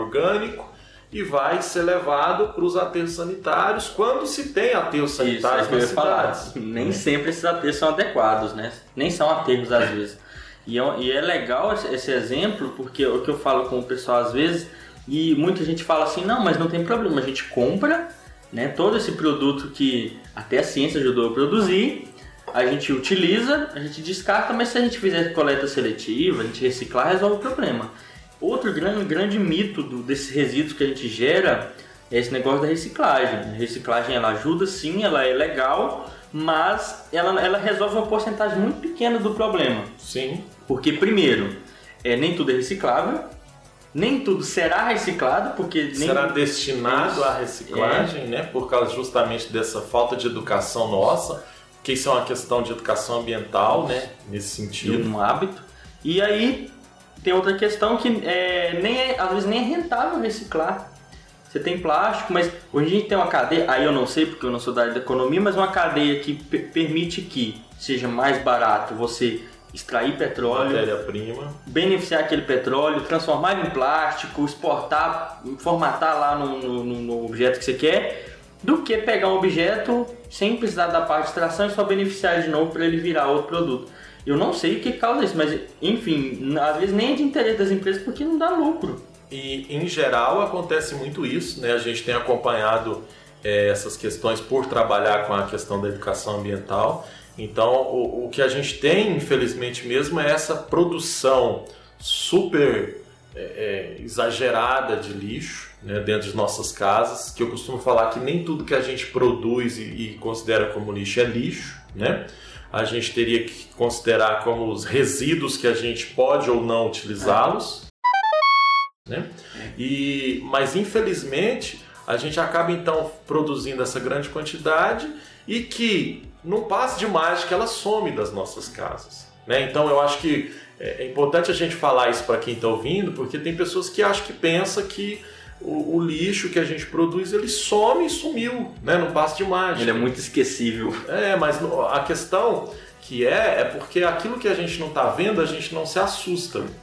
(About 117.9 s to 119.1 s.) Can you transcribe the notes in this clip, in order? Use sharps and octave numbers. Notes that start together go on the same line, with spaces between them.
B5
G5
A5
D#5
C#6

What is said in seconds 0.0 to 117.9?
orgânico e vai ser levado para os aterros sanitários quando se tem aterros é sanitários isso eu nas falar. cidades. Nem sempre esses aterros são adequados, né? Nem são aterros às vezes. E é, e é legal esse, esse exemplo, porque o que eu falo com o pessoal às vezes, e muita gente fala assim, não, mas não tem problema, a gente compra né, todo esse produto que até a ciência ajudou a produzir, a gente utiliza, a gente descarta, mas se a gente fizer coleta seletiva, a gente reciclar, resolve o problema. Outro grande, grande mito do, desses resíduos que a gente gera é esse negócio da reciclagem. A reciclagem ela ajuda sim, ela é legal, mas ela, ela resolve uma porcentagem muito pequena do problema. Sim. Porque, primeiro, é, nem tudo é reciclável, nem tudo será reciclado, porque nem Será destinado à reciclagem, né? Por causa justamente dessa falta de educação nossa, que isso é uma questão de educação ambiental, né? Nesse sentido. um hábito. E aí tem outra questão que é, nem é, às vezes nem é rentável reciclar. Você tem plástico, mas hoje a gente tem uma cadeia, aí eu não sei porque eu não sou da área da economia, mas uma cadeia que pe- permite que seja mais barato você extrair petróleo, Matéria-prima. beneficiar aquele petróleo, transformar em plástico, exportar, formatar lá no, no- no- no objeto que você quer, do que pegar um objeto sem precisar da parte de extração e só beneficiar ele de novo para ele virar outro produto. Eu não sei o que causa isso, mas enfim, às vezes nem é de interesse das empresas porque não dá lucro. E em geral acontece muito isso, né? A gente tem acompanhado eh, essas questões por trabalhar com a questão da educação ambiental. Então, o, o que a gente tem, infelizmente mesmo, é essa produção super eh, eh, exagerada de lixo né, dentro de nossas casas, que eu costumo falar que nem tudo que a gente produz e, e considera como lixo é lixo, né? A gente teria que considerar como os resíduos que a gente pode ou não utilizá-los,